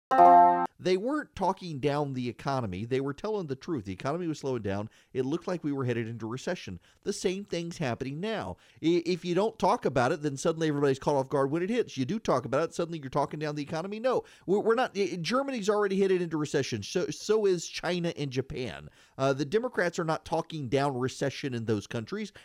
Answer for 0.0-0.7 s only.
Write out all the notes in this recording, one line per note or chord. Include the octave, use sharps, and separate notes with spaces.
C4
F3
C4